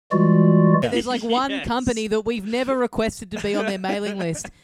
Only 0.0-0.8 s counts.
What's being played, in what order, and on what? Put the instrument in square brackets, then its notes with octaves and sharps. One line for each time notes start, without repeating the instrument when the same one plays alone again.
[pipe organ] E3 G3 G#3 F4 F#4 D5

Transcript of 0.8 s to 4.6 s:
get there's like one Yes. company that we've never requested to be on their mailing list.